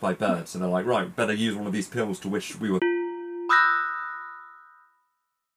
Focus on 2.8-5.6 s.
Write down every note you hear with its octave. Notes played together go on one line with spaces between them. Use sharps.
F4
B5 D#6 E6 F#6 G6 A#6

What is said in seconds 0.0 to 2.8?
by birds. And they're like, "Right, better use one of these pills to wish we were